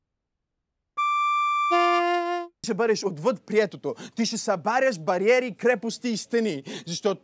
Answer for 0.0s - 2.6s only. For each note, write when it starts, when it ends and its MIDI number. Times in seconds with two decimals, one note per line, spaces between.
0.98 1.98 86
1.71 2.42 65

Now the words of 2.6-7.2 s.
ще бъдеш отвъд приетото. Ти ще събаряш бариери, крепости и стени. Защото